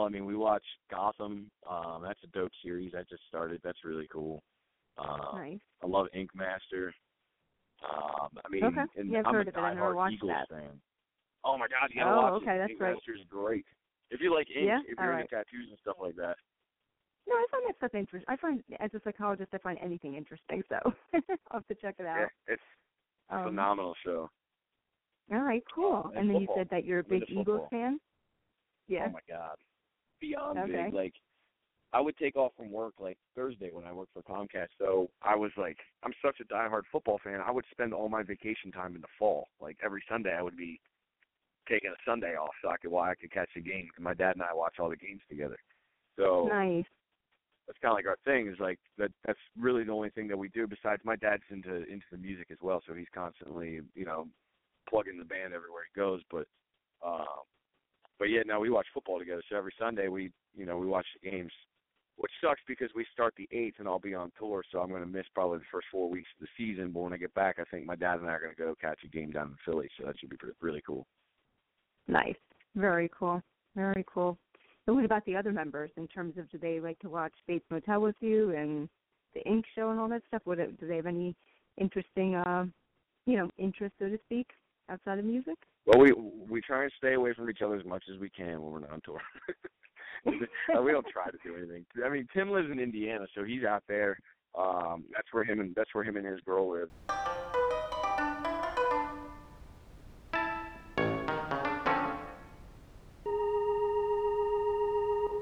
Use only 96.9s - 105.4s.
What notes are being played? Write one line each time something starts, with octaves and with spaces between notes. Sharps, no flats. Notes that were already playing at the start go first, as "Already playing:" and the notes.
G4
F3
B4
D#5
B5
G4
D4
E4
F4
B4
D4
E4 A5
A1 C#5
D#3
C#3
D4
D3 F3 C4 C#4
G#4 A#5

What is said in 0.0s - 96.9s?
I mean, we watch Gotham. Um, that's a dope series that just started. That's really cool. Uh, nice. I love Ink Master. Um, I mean, Okay. and Yeah, I've I'm heard a of it. I never diehard watched Eagles that. fan. Oh my God, you gotta Oh, watch okay, it. that's Ink great. Master's great. If you like ink, Yeah? if you're right. into tattoos and stuff like that. No, I find that stuff interesting. I find as a psychologist, I find anything interesting. So I'll have to check it out. Yeah, it's a Um, phenomenal show. All right, cool. And and then you said that you're a big Eagles football. fan. Yeah. Oh my God, beyond Okay. big. Like, I would take off from work like Thursday when I worked for Comcast. So I was like, I'm such a diehard football fan. I would spend all my vacation time in the fall. Like every Sunday, I would be taking a Sunday off so I could, while I could catch the game. And my dad and I watch all the games together. So Nice. that's kind of like our thing. Is like that. That's really the only thing that we do. Besides, my dad's into into the music as well, so he's constantly, you know, plugging the band everywhere he goes. But, um, but yeah, no, we watch football together. So every Sunday we, you know, we watch the games, which sucks because we start the eighth and I'll be on tour, so I'm going to miss probably the first four weeks of the season. But when I get back, I think my dad and I are going to go catch a game down in Philly, so that should be pretty, really cool. Nice. Very cool. Very cool. So what about the other members in terms of do they like to watch Bates Motel with you and the Ink Show and all that stuff? What do they have any interesting, uh, you know, interest so to speak outside of music? Well, we we try and stay away from each other as much as we can when we're not on tour. Uh, we don't try to do anything. I mean, Tim lives in Indiana, so he's out there. Um, that's where him and that's where him and his girl live.